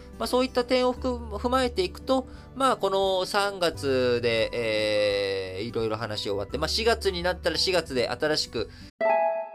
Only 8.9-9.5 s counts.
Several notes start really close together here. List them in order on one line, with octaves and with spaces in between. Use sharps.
E5 A5 G#5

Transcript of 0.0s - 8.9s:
まあそういった点を踏まえていくと、まあこの3月で、えー、いろいろ話終わって、まあ4月になったら4月で新しく、